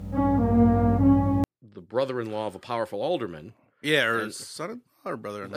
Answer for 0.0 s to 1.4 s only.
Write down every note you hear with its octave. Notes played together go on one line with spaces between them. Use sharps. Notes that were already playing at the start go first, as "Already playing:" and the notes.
Already playing: A1 G2
C#4
A#3
C#4